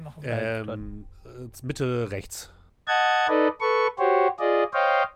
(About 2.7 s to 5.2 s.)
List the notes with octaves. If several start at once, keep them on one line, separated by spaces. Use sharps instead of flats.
D#5 F#5 A5 G#6
D#4 A4 B4 D5 D#5
A4 B4 C#6
F#4 G4 C5 C#5
F4 G#4 D5 D#5
C5 C#5 D#5 F5 G5